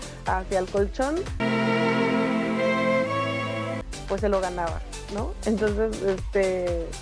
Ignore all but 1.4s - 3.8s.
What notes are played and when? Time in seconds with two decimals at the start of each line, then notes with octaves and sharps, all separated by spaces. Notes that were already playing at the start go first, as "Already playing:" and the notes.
Already playing: C3 F3 A3 C4 E4 A#4
2.54 C5
3.07 A2 E3 A3 C4 E4 C#5